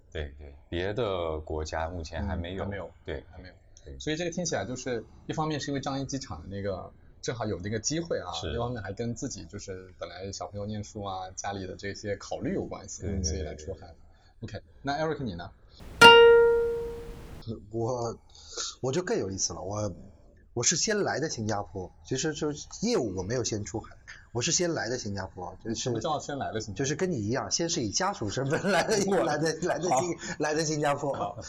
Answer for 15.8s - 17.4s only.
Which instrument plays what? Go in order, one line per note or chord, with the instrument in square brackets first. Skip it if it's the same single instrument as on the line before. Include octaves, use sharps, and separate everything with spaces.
[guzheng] A#4 A#5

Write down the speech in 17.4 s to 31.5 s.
我我就更有意思了，我我是先来的新加坡，其实就业务我没有先出海。我是先来的新加坡，就是什么叫先来的新加坡？就是跟你一样，先是以家属身份来的，来的来的新来的新加坡。